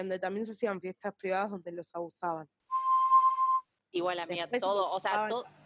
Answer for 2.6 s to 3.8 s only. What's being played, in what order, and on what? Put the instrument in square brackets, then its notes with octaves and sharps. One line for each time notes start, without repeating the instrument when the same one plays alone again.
[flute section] C6